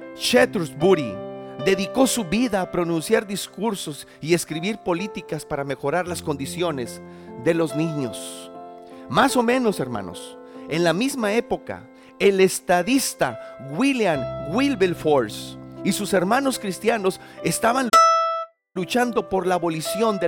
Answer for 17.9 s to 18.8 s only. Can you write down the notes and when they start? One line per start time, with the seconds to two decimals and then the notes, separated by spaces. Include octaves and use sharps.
17.93 E5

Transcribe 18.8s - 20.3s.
luchando por la abolición de